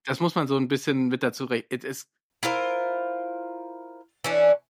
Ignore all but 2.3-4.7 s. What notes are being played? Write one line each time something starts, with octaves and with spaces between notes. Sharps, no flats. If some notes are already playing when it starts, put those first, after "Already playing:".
E4 F4 A#4 C5
E3 C#4 D4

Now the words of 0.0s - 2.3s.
Das muss man so ein bisschen mit dazu rechnen.